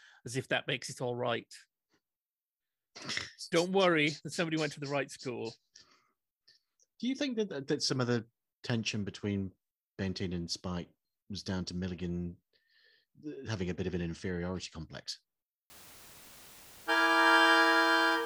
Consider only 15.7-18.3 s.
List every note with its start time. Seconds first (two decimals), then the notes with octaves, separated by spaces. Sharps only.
16.88 E4 A#4 G#5 D6 F6 G6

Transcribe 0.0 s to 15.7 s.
as if that makes it all right. Don't worry, that somebody went to the right school. Do you think that- that that some of the tension between Bentine and Spike was down to Milligan uh, having a bit of an inferiority complex